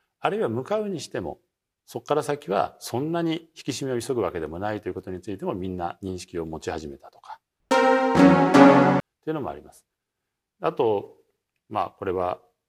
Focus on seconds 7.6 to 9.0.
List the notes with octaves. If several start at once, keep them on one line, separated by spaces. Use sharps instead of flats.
C4 A#4
E2 F#3 C#4
C#3 F#3 B3 C#4 D4